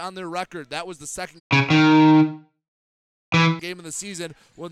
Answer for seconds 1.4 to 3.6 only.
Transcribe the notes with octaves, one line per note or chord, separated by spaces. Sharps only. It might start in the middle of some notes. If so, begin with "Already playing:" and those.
C#3
D#3
E3